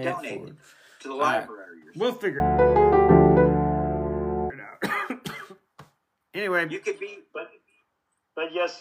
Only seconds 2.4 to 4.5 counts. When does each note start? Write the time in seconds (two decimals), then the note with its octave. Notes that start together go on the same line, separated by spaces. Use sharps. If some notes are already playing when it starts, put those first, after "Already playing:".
Already playing: D2 D3 F3
2.59 B4
2.76 G#4
2.92 G4
3.09 D2 D3 F3 G4
3.37 B4